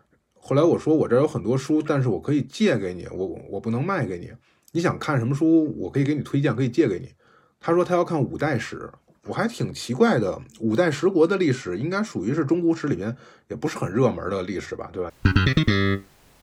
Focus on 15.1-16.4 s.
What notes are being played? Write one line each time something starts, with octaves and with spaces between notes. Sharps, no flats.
F#2
F#2
C3
D#3
G2